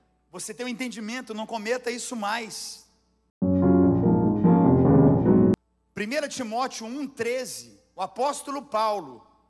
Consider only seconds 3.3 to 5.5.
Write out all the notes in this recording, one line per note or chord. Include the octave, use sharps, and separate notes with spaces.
F#2
C#3 F#3 C#4 F4
A#1
G#2 F3 A#3
G#2
F3 A#3 C#4 F4
F1
D#2 C#3 G#3 B3
A#1
G#2 F#3 B3